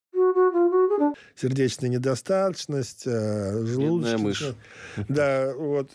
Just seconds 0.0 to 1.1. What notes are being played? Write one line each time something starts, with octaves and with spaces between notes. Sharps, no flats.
F#4
F#4
F4
F#4
G#4
D4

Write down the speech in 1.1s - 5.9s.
сердечная недостаточность, э, желудочная. мышь. Да, вот.